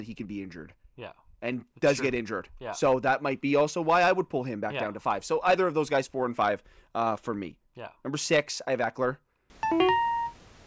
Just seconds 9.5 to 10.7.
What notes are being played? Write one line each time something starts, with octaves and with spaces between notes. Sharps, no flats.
A5
E4
F#4
A#5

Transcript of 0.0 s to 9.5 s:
he can be injured Yeah. and does true. get injured. Yeah. So that might be also why I would pull him back Yeah. down to five. So either of those guys, four and five, uh, for me. Yeah. Number six, I have Ekeler.